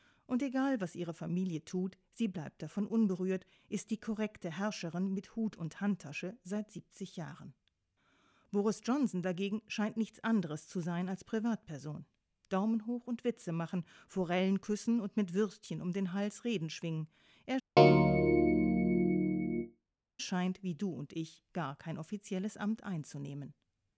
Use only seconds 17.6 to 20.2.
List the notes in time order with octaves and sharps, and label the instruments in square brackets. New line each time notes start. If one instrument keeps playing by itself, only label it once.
[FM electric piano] D2 F#3 A#3 D#4 F4 C#7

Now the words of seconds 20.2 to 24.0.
scheint, wie du und ich, gar kein offizielles Amt einzunehmen.